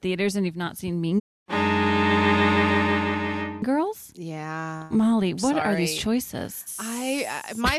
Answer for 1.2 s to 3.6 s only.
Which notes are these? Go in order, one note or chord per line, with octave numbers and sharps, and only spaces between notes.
F#2 G#3 D4 D#4